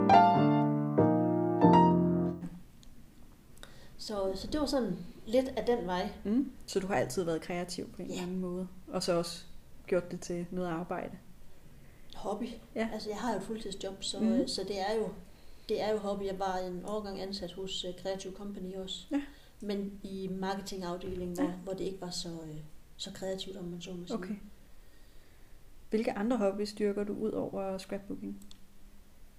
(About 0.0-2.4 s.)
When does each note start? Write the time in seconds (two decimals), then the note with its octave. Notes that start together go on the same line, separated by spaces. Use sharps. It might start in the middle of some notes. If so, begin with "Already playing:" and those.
Already playing: A2 G3 A#3 D4
0.09 G5
0.13 F5 A5
0.35 D3 A3 D4
0.98 A#2 F3 A#3 D#4
1.61 F2 C3 F3 A#3 D#4 A5
1.73 A#5